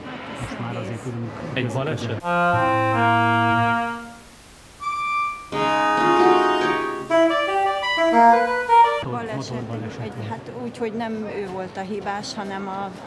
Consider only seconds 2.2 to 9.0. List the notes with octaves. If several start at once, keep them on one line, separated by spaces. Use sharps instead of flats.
F3
A2 C4
A#3
D6
C#3 G#3 D#4
C#4 F4
A3 F4 F#4
G4 C#5
E4
D5
G4
D5
B5
E4
A#3
B4
B4
A#4
D5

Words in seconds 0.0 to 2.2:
most már azért tudunk. Egy baleset?